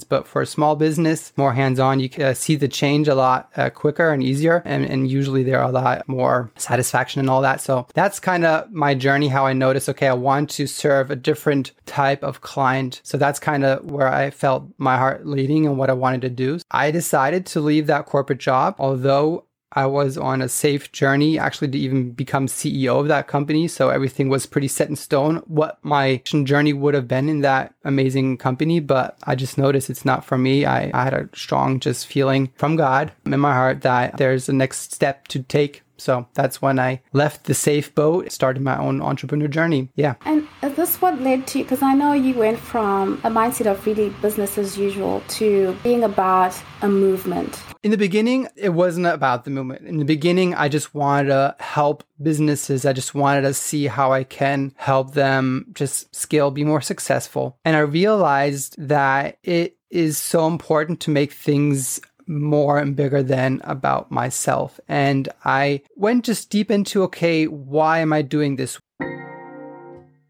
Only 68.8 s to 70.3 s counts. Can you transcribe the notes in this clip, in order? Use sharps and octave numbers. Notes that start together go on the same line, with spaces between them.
D3 F3 C4 A#4 A#6 C7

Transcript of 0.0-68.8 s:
But for a small business, more hands on, you can uh, see the change a lot uh, quicker and easier. And, and usually there are a lot more satisfaction and all that. So that's kind of my journey, how I noticed, okay, I want to serve a different type of client. So that's kind of where I felt my heart leading and what I wanted to do. I decided to leave that corporate job, although I was on a safe journey actually to even become CEO of that company. So everything was pretty set in stone what my journey would have been in that amazing company. But I just noticed it's not for me. I, I had a strong just feeling from God in my heart that there's a next step to take so that's when I left the safe boat, started my own entrepreneur journey. Yeah. And is this what led to, because I know you went from a mindset of really business as usual to being about a movement. In the beginning, it wasn't about the movement. In the beginning, I just wanted to help businesses. I just wanted to see how I can help them just scale, be more successful. And I realized that it is so important to make things more and bigger than about myself. And I went just deep into, okay, why am I doing this?